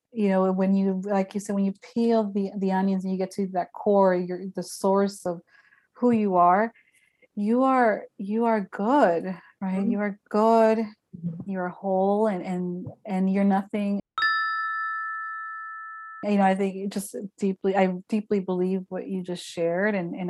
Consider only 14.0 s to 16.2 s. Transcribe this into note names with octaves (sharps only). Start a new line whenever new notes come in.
E6 A6